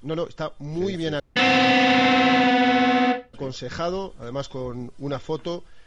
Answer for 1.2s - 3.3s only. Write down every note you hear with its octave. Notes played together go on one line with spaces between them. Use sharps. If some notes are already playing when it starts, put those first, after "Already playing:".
B3 C4